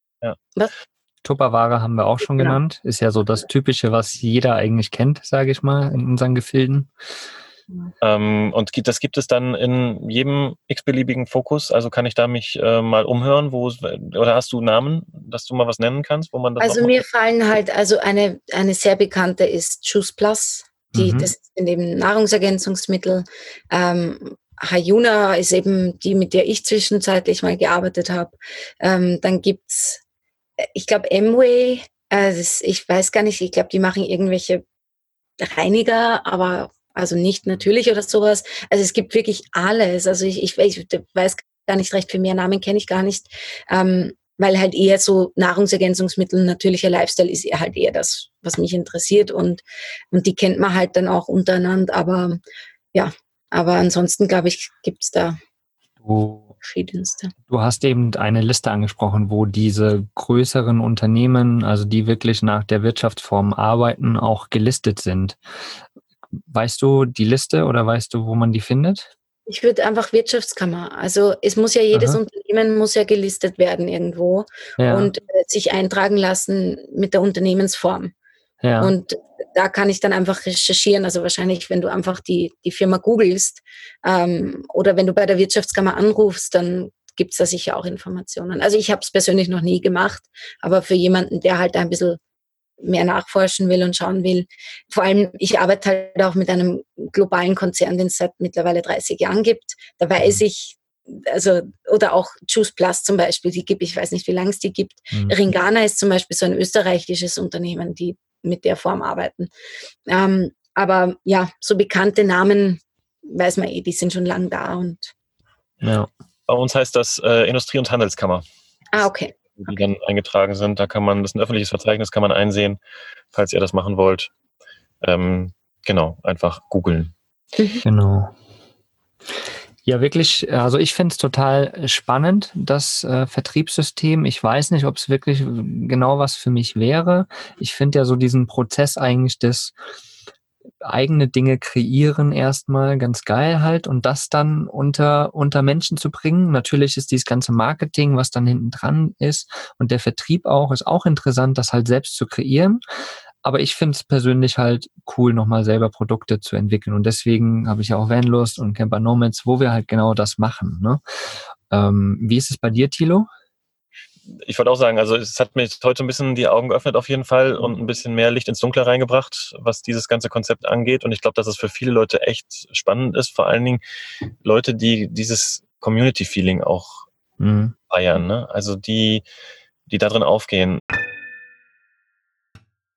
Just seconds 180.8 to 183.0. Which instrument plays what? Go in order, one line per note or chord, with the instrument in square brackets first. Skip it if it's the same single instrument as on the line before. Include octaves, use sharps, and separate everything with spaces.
[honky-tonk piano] A6 D#7